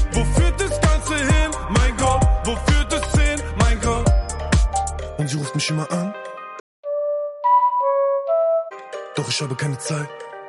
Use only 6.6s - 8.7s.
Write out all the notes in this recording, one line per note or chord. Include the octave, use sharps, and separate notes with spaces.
D5
B5
C#5
E5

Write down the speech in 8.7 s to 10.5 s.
doch ich habe keine Zeit.